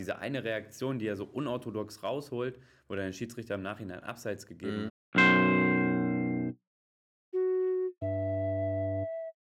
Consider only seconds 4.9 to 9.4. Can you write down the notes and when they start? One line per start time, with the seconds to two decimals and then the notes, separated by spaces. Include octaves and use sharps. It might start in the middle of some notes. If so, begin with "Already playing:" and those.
5.15 B1 F#2 C5
7.33 F#4
8.02 G2 E5